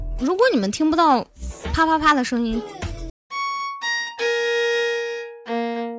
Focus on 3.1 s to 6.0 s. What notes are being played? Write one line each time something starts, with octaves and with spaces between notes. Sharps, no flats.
C#6
A#5
A#4 G#5
A#3